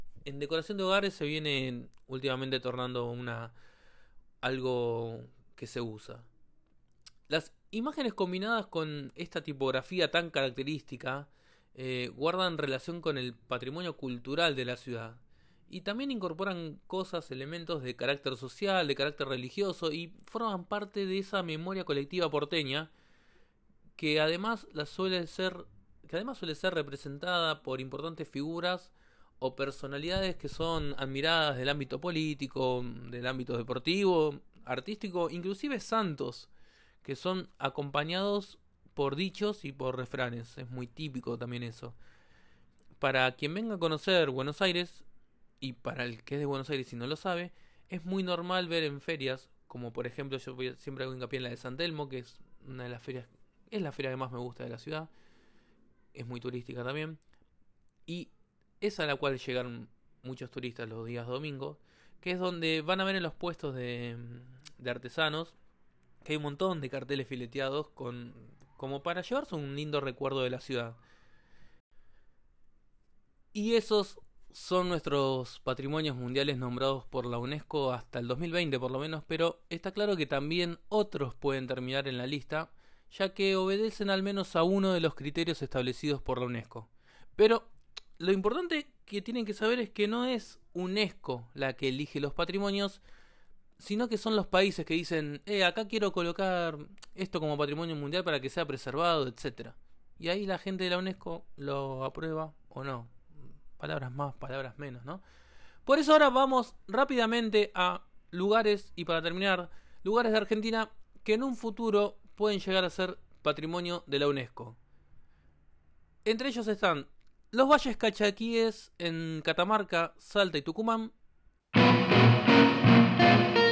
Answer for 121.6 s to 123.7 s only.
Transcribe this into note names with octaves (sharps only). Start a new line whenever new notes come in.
A#2 F#3 B3 F4 B4
A#2 G#3 B3 F#4
A#3 C#4 F4 A#4
B2 F#3 A#3
A#2 G#3 B3 F4
A#4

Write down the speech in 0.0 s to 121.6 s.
en decoración de hogares se viene últimamente tornando una algo que se usa. Las imágenes combinadas con esta tipografía tan característica eh, guardan relación con el patrimonio cultural de la ciudad. Y también incorporan cosas, elementos de carácter social, de carácter religioso y forman parte de esa memoria colectiva porteña que además la suele ser que además suele ser representada por importantes figuras o personalidades que son admiradas del ámbito político, del ámbito deportivo, artístico, inclusive santos, que son acompañados por dichos y por refranes. Es muy típico también eso. Para quien venga a conocer Buenos Aires, y para el que es de Buenos Aires y no lo sabe, es muy normal ver en ferias, como por ejemplo yo siempre hago hincapié en la de San Telmo, que es una de las ferias, es la feria que más me gusta de la ciudad, es muy turística también, y es a la cual llegan muchos turistas los días domingos, que es donde van a ver en los puestos de, de artesanos, que hay un montón de carteles fileteados con como para llevarse un lindo recuerdo de la ciudad. Y esos son nuestros patrimonios mundiales nombrados por la UNESCO hasta el 2020 por lo menos, pero está claro que también otros pueden terminar en la lista, ya que obedecen al menos a uno de los criterios establecidos por la UNESCO. Pero lo importante que tienen que saber es que no es UNESCO la que elige los patrimonios, sino que son los países que dicen, eh, acá quiero colocar esto como patrimonio mundial para que sea preservado, etc. Y ahí la gente de la UNESCO lo aprueba o no. Palabras más, palabras menos, ¿no? Por eso ahora vamos rápidamente a lugares, y para terminar, lugares de Argentina que en un futuro pueden llegar a ser patrimonio de la UNESCO. Entre ellos están los valles cachaquíes en Catamarca, Salta y Tucumán,